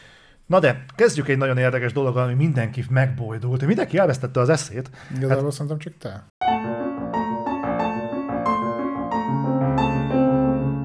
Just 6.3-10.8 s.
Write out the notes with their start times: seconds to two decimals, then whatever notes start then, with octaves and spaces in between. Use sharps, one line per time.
6.41 F#5
6.48 A3 A5
6.64 A#2
6.80 C#4
6.97 A#1
7.13 A3 A#5
7.30 A#2
7.46 C#4 A5
7.63 A#1
7.79 A3 A5
7.96 A#2
8.12 C#4
8.29 A#1
8.46 A3 C6
8.62 A#2
8.79 C#4
8.95 A#1
9.11 A3 A#5
9.28 C#3
9.44 C4
9.61 C#2
9.78 A3 A5
9.94 C#3
10.11 C4
10.27 C#2
10.44 A3
10.60 C#3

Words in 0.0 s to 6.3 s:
Na de, kezdjük egy nagyon érdekes dolog, ami mindenki megbojdult. Mindenki elvesztette az eszét. Igazából hát, szerintem csak te.